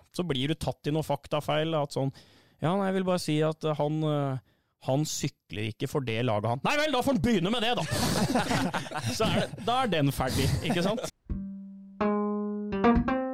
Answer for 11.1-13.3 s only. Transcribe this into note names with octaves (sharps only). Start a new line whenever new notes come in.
G3
G#3
G3
A#3
B3
C4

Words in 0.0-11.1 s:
Og så blir du tatt i noen faktafeil. At sånn Ja, nei, jeg vil bare si at han han sykler ikke for det laget han Nei vel, da får han begynne med det, da! så er det, da er den ferdig, ikke sant?